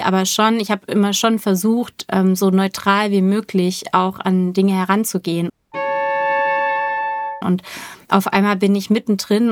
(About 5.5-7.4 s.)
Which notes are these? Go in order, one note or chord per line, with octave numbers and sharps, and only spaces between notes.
C#5 A5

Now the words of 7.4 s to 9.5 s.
Und auf einmal bin ich mittendrin